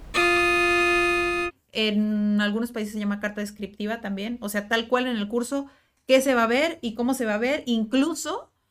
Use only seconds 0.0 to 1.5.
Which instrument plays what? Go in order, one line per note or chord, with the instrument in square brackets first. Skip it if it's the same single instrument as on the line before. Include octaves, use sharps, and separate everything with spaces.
[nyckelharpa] F4 D#6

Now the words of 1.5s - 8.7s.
en algunos países se llama carta descriptiva también, o sea, tal cual en el curso, qué se va a ver y cómo se va a ver, incluso